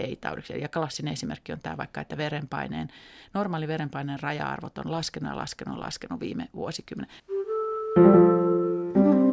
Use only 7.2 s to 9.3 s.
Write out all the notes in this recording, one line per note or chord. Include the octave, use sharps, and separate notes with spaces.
G4
A4
F3
G3
F3
G3 C4
D4
C4